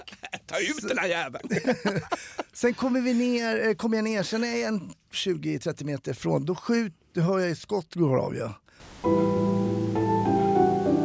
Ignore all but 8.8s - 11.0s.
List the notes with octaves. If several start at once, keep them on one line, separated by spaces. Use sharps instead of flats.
A2 E3 G3 B4 B5
A2 E3 G3
A2 E3 G3
A2 E3 G3 A4 A5
C#3 E3 G3 G4 G5
C#3 E3 G3 F#4 F#5
C#3 E3 D4 D5